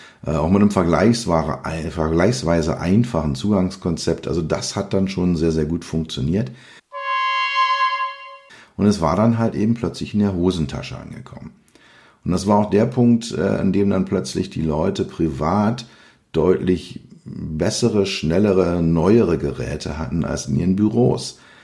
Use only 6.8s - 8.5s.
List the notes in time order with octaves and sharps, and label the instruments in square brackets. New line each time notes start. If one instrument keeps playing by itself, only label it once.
[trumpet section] C#5 C6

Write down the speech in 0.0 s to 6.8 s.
äh, auch mit einem vergleichsweise einfachen Zugangskonzept. Also das hat dann schon sehr, sehr gut funktioniert.